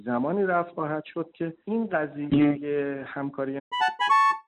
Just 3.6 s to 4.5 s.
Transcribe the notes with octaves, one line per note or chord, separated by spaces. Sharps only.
B5
F#5 A5
G#5 B5
A5 C#6